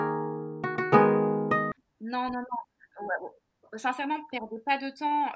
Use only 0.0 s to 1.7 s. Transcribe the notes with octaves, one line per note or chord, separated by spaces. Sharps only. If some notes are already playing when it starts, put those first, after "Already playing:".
Already playing: D#3 A#3 G#4 A#4
F#4
F#4
D#3 G#3 B3 G#4
D#5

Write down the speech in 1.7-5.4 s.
Non, non, non. Sincèrement, perdez pas de temps.